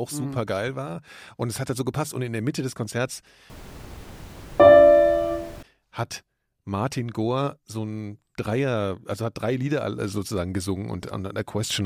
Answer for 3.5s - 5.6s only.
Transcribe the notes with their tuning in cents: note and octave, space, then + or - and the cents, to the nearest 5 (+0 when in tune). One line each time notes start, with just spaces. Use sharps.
E4 +30 D5 +0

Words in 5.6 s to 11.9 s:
hat Martin Gohr so ein Dreier, also hat drei Lieder sozusagen gesungen und an A Question